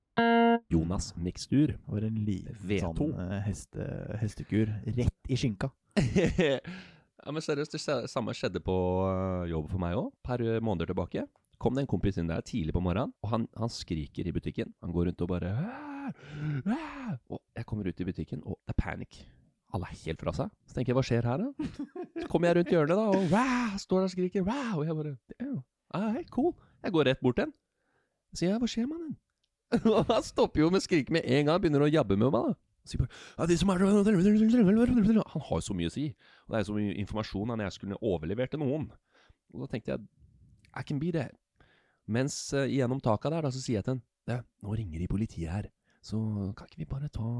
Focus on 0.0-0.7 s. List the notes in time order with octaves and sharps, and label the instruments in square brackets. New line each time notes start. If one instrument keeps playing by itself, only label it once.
[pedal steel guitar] A#3